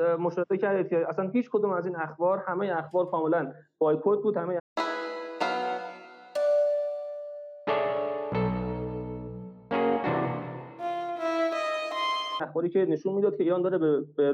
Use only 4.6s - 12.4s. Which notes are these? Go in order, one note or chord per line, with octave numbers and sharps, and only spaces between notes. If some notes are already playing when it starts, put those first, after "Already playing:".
E4 G#4 B4
F#3 B3 F5
D5 F#5
D4 G#4 A4 C#5 D5 E5
B1 A4
A#3 C#4 F#4 G#4
C3 E3 D4 F#4
F4
E4
D#5
C6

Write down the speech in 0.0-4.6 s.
مشاهده کردید که اصلا هیچ کدوم از این اخبار همه اخبار کاملا بایکوت بود همه